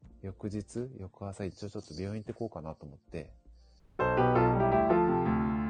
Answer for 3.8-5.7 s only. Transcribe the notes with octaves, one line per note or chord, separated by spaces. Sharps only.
B1 A4 C5
B2 G4 B4
B1 F4 A4
G3
E4 G4
D2 E4 G4
F3 F4 A4
C3
D2